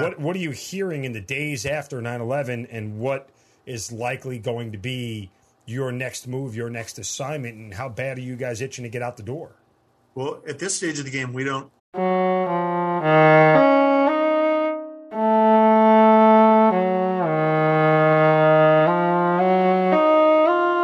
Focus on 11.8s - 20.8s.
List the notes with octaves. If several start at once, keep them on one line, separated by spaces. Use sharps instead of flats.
F#3
F3
D#3
C#4
D#4
A3
F#3
D#3
F3
F#3
D#4
F4